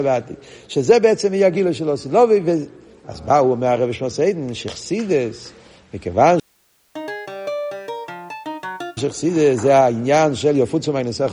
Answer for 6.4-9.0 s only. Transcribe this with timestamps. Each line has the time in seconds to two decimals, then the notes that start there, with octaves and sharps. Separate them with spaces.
6.95 D#4
7.08 G#4
7.27 G3
7.47 D5
7.71 G3
7.88 A#4
8.08 F3
8.30 A5
8.46 D#4
8.63 F#3
8.80 F4